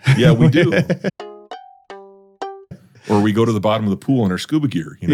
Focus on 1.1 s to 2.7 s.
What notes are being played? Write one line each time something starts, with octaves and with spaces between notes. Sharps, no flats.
G#3 F4 G#4
F#5 G5
G3
G4 G5